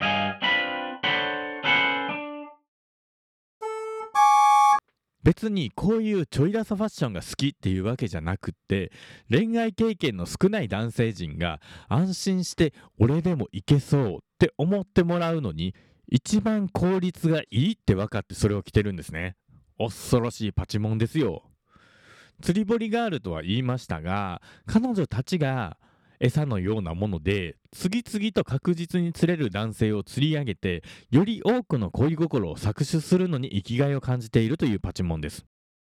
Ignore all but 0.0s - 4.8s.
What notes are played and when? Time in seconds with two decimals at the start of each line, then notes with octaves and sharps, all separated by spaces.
0.01 G2 D#5 F5 G#5
0.42 C4 D4 F4 B4 B5
1.04 D4 A4 C5 C#5 F#5 B5
1.64 C#4 A4 B4 C5 F#5
2.09 D4
3.62 A4
4.15 G#5 C#6 D6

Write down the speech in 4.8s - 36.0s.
別にこういうちょいダサファッションが好きっていうわけじゃなくって、恋愛経験の少ない男性陣が安心して俺でもいけそうって思ってもらうのに、一番効率がいいって分かってそれを着てるんですね。恐ろしいパチモンですよ。釣り堀ガールとは言いましたが、彼女たちが餌のようなもので、次々と確実に釣れる男性を釣り上げて、より多くの恋心を搾取するのに生きがいを感じているというパチモンです。